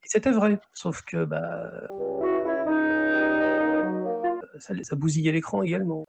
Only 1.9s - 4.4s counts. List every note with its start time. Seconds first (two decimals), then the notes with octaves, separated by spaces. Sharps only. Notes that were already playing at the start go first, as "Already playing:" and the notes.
Already playing: G3
1.99 C#2
2.21 C#2 E4 F#4
2.44 C#2 E4
2.67 C#2 D#4
2.90 C#2
3.13 G3
3.36 C#2
3.59 A#3
3.82 F#3
4.05 A#3
4.23 F4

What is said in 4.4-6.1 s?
ça, ça bousillait l'écran également.